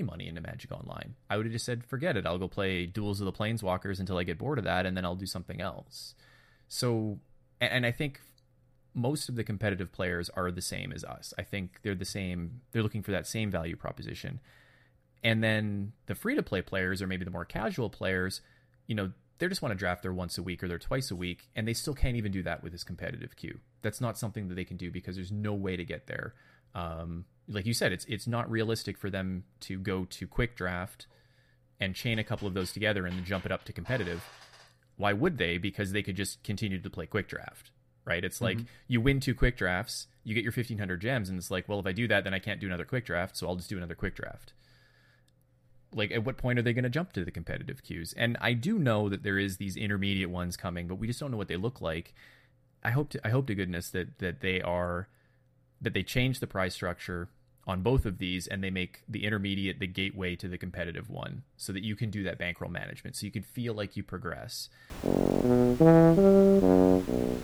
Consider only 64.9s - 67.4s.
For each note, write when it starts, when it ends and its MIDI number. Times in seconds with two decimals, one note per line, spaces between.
65.03 65.43 30
65.44 65.72 47
65.80 66.12 52
66.17 66.58 55
66.62 66.97 42
67.08 67.36 35